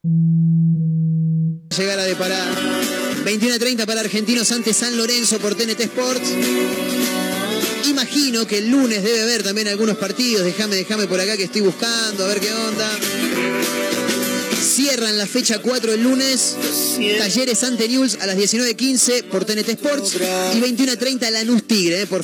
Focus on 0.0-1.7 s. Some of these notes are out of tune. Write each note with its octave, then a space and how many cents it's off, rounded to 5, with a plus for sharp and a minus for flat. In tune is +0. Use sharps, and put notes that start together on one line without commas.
E3 -5
E3 -40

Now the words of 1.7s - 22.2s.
llegar a deparar. 21-30 para Argentinos ante San Lorenzo por TNT Sports. Imagino que el lunes debe haber también algunos partidos. Déjame, déjame por acá que estoy buscando, a ver qué onda. Cierran la fecha 4 el lunes. Talleres ante News a las 19.15 por TNT Sports. Y 21.30 Lanús Tigre eh, por